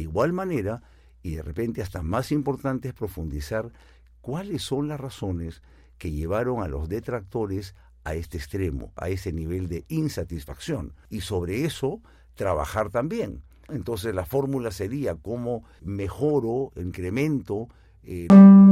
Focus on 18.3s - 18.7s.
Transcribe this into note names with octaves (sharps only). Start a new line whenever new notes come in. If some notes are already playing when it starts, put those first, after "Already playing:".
Already playing: G3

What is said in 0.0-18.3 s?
igual manera, y de repente hasta más importante es profundizar cuáles son las razones que llevaron a los detractores a este extremo, a ese nivel de insatisfacción. Y sobre eso trabajar también. Entonces la fórmula sería cómo mejoro, incremento eh,